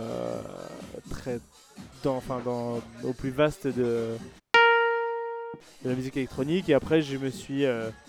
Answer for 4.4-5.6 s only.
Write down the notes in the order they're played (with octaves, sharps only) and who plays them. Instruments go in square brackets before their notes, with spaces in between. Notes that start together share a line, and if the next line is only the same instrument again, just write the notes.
[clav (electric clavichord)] A#4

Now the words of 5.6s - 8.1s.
de la musique électronique. Et après, je me suis